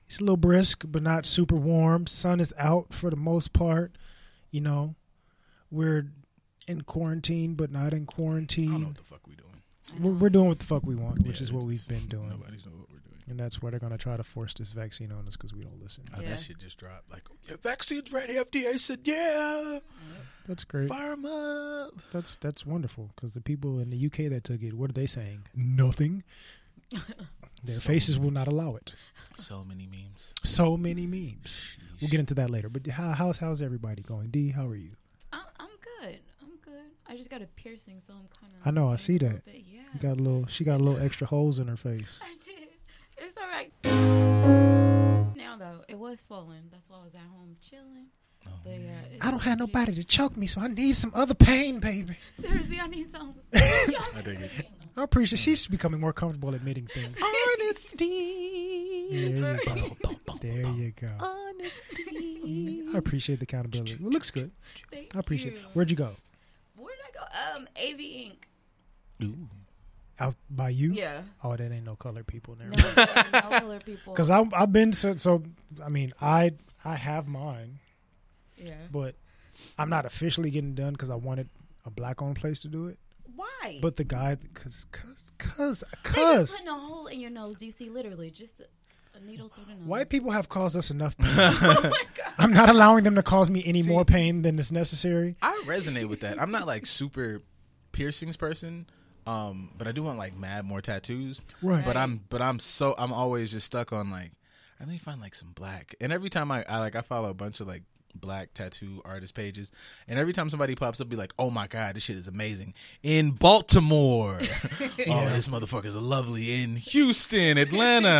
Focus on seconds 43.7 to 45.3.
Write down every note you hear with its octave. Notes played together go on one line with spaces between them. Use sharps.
G#2 C4
C#4